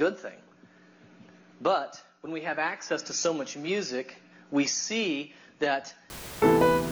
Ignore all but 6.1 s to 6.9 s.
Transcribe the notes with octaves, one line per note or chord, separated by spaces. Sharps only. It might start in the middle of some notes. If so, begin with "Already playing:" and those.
D2 C3 E3 B3 E4 A4
B4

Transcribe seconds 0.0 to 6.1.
good thing. But when we have access to so much music, we see that